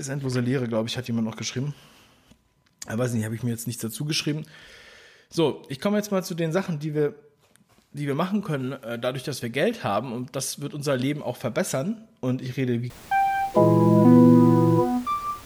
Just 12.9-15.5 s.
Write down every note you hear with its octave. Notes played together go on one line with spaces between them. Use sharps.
G5
A#2 E3 G#3 E4
B3
D6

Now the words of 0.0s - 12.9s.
ist endlose Lehre, glaube ich, hat jemand noch geschrieben. Ich weiß nicht, habe ich mir jetzt nichts dazu geschrieben. So, ich komme jetzt mal zu den Sachen, die wir, die wir machen können, äh, dadurch, dass wir Geld haben. Und das wird unser Leben auch verbessern. Und ich rede, wie